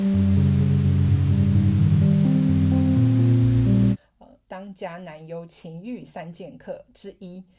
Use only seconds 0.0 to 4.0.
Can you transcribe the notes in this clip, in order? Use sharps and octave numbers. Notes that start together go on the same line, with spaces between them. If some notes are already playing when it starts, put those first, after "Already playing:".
Already playing: G3
F#2
C#3
C#3
F#2
G#2
G3
G#2
D#3
G3
C4
F#2
C4
A#2
A#2
A#1
G3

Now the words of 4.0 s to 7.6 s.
呃当家男优情欲三剑客之一。